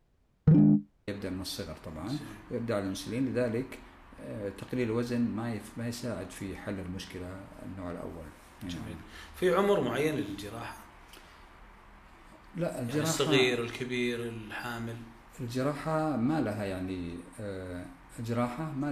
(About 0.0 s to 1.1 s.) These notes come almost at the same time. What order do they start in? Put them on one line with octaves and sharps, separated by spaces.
D#3 F3 D4 G#3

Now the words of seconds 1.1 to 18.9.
يبدأ من الصغر؟ طبعا. يبدأ على الأنسولين لذلك آه، تقليل الوزن ما ما يساعد في حل المشكلة النوع الأول. يعني جميل. في عمر معين للجراحة؟ لا يعني الجراحة الصغير الكبير الحامل. الجراحة ما لها يعني آه، الجراحة ما